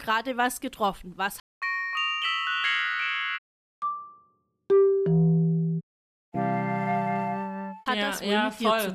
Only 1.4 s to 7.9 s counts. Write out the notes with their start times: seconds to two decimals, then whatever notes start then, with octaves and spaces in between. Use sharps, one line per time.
1.62 C#6 A#6 D7
1.93 C#6 D#6 F7
2.22 E6 B6 D7 E7 F#7 G7
2.47 F#6
2.64 F6 G#6 A#6 C7 C#7 F#7
3.00 D7 E7
3.82 D6
4.70 G4
5.06 E3
6.34 C3 E3 G3 F5 A5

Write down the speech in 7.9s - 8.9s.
hat ja, das wohl ja, mit voll, dir zu